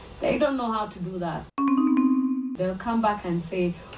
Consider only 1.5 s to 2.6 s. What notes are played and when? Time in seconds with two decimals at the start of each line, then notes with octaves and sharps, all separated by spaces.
1.58 C#4
1.68 C4
1.78 D#4
1.87 B3
1.97 C4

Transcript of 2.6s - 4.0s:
They'll come back and say,